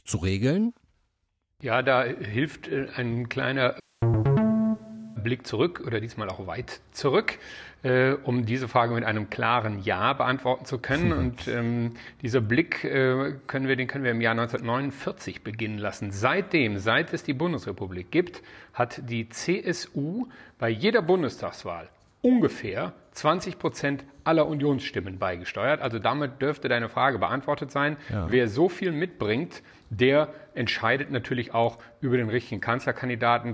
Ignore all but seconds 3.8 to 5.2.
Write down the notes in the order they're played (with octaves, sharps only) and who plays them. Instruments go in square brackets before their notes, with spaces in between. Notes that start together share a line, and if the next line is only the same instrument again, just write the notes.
[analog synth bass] A#2
A2
C#3
A3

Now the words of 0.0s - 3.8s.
zu regeln? Ja, da hilft äh, ein kleiner